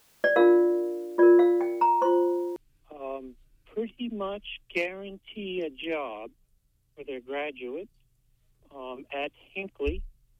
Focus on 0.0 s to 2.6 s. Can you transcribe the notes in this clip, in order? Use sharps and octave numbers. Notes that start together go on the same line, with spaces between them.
D5
D4 F4 A#4 F5
F4 A#4 D5
F5
G5
A#5
F4 C5 C6